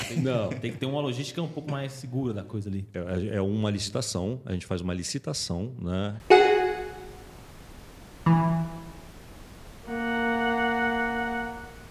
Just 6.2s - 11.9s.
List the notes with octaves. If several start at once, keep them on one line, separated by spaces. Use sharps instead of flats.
F#4 G#4 F#5
E3
A#3 F#5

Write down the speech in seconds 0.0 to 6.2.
Tem, não. tem que ter uma logística um pouco mais segura da coisa ali. É, é uma licitação, a gente faz uma licitação, né?